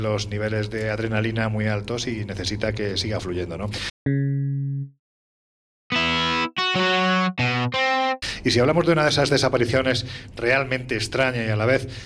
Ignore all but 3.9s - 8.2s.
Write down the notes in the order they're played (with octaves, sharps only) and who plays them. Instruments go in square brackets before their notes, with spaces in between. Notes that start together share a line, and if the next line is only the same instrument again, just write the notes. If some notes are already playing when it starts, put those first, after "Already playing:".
[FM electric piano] C#3
[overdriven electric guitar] B3 E4
F#4
F#3 F#4
B2
C4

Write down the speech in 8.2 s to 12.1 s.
Y si hablamos de una de esas desapariciones realmente extraña y a la vez